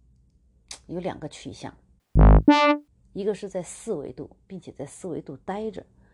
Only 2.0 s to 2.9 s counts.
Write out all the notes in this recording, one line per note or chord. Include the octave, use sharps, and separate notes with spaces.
G#1
D4